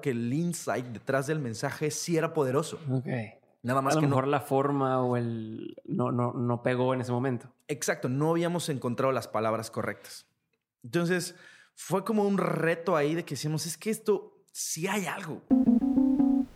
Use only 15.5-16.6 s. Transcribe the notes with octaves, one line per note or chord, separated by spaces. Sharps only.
A#3 C4
A3 B3
B3 C#4
C4 D4
B3 C#4